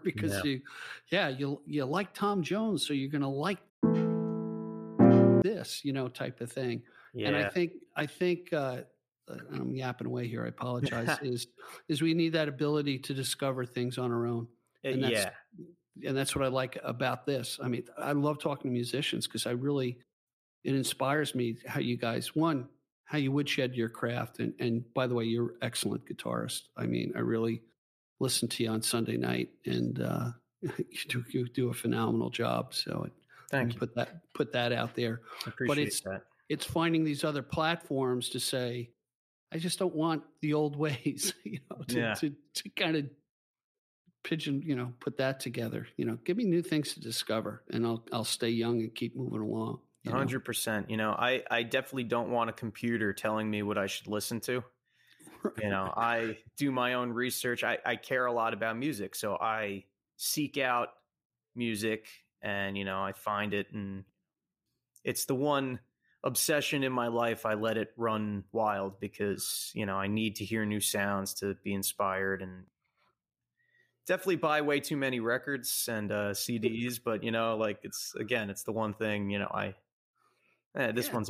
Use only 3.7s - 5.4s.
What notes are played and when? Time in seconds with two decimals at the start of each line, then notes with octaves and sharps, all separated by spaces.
3.83 E3 A3 E4
4.99 A#2 G3 C4 F4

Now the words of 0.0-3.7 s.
because Yeah. you, yeah, you you like Tom Jones, so you're going to like